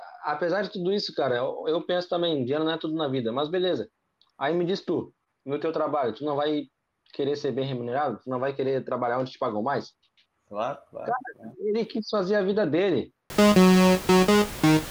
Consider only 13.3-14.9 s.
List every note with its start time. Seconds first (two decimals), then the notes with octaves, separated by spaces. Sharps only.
13.38 G#3
13.56 F#3
14.10 F#3
14.28 G#3
14.63 D#3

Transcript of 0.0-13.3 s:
apesar de tudo isso, cara, eu, eu, penso também, dinheiro não é tudo na vida, mas beleza. Aí me diz tu, no teu trabalho, tu não vai querer ser bem remunerado? Tu não vai querer trabalhar onde te pagam mais? Claro, claro. Cara, ele quis fazer a vida dele.